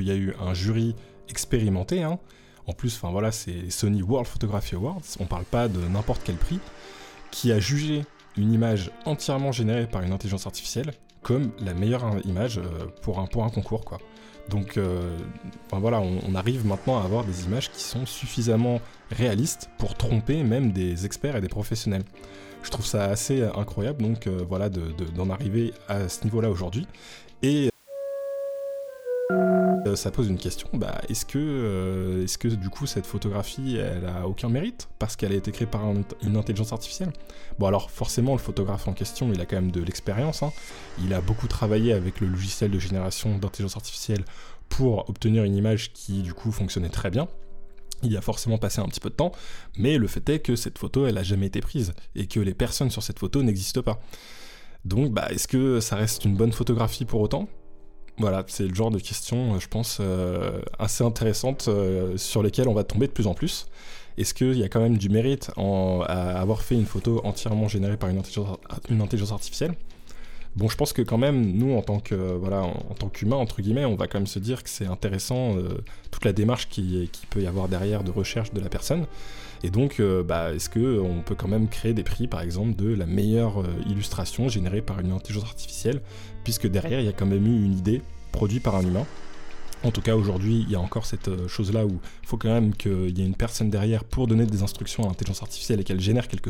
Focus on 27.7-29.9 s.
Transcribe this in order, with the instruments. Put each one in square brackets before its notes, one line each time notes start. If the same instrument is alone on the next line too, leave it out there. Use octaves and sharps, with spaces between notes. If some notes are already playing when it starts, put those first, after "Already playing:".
[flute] C#5
C5
B4
[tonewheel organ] F#3 F5 [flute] E5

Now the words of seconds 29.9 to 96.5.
euh, ça pose une question, bah, est-ce que, euh, est que du coup cette photographie, elle a aucun mérite? Parce qu'elle a été créée par une intelligence artificielle Bon alors forcément le photographe en question, il a quand même de l'expérience, hein. il a beaucoup travaillé avec le logiciel de génération d'intelligence artificielle pour obtenir une image qui du coup fonctionnait très bien. Il a forcément passé un petit peu de temps, mais le fait est que cette photo, elle a jamais été prise et que les personnes sur cette photo n'existent pas. Donc, bah, est-ce que ça reste une bonne photographie pour autant? Voilà, c'est le genre de questions, euh, je pense, euh, assez intéressantes euh, sur lesquelles on va tomber de plus en plus. Est-ce qu'il y a quand même du mérite en, à avoir fait une photo entièrement générée par une intelligence, une intelligence artificielle? Bon, je pense que quand même, nous, en tant que voilà, tant qu'humain entre guillemets, on va quand même se dire que c'est intéressant toute la démarche qui, peut y avoir derrière de recherche de la personne. Et donc, bah, est-ce que on peut quand même créer des prix, par exemple, de la meilleure illustration générée par une intelligence artificielle puisque derrière, il y a quand même eu une idée produite par un humain. En tout cas, aujourd'hui, il y a encore cette euh, chose-là où il faut quand même qu'il y ait une personne derrière pour donner des instructions à l'intelligence artificielle et qu'elle génère quelque